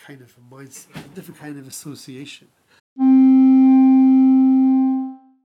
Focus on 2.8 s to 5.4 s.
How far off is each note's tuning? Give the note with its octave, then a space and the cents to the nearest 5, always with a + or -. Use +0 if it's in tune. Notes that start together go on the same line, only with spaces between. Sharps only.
C4 +10